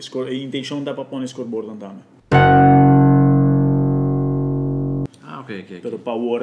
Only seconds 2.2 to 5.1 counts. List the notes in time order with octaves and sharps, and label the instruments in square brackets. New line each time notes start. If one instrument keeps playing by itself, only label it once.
[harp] F#1 F#5